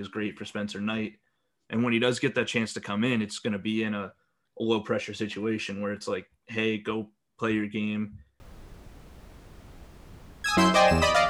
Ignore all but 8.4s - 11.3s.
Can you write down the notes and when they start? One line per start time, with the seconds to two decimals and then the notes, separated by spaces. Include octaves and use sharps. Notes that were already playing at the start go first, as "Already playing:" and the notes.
10.44 G#5 D#6 E6 G#6
10.57 F#2 E4 C6 E6 G6
10.74 C5 D5 D#5 G5 G#5
10.88 E2 E7
11.02 D5 D#5 B5 D#6
11.15 D5 D#5 F5